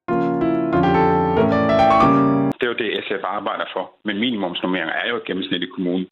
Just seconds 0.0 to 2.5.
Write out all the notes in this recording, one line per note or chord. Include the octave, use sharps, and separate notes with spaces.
C#3 F3 A#3 C#4 F4
E4
F2 D3 F3 C#4 F4
G4
A4
A2 E3 A3 C#4 A#4
D5
E5
G5
C#6
C#3 G3 A#3 C#4 D6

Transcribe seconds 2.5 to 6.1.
Det er jo det, SF arbejder for. Men minimumsnormeringer er jo et gennemsnit i kommunen.